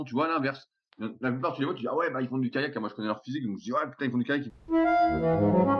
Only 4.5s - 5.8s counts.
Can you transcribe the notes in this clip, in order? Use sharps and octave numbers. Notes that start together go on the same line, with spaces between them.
E4
F5
D#2
E3
G#2
F#3
C#4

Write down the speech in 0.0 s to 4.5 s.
Tu vois à l'inverse. La plupart tu les vois, tu dis ah ouais bah ils font du kayak. Moi je connais leur physique, donc je dis ouais putain ils font du kayak, ils